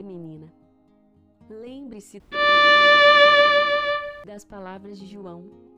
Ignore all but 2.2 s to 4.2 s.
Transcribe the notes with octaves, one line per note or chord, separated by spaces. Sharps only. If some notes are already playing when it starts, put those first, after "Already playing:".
D5